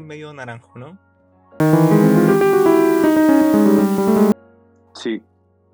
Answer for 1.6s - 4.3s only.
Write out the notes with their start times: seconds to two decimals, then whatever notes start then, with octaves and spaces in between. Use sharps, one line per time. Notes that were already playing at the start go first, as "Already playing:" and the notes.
Already playing: D#3
1.73 E3
1.91 G#3
2.03 C4
2.16 F4
2.28 G4
2.41 G4
2.53 F#4
2.66 E4
3.04 D#4
3.16 D#4
3.29 C#4
3.41 C#4
3.54 G#3
3.66 G3
3.78 G3
3.98 G3
4.07 A3
4.16 G#3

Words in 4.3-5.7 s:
Sí.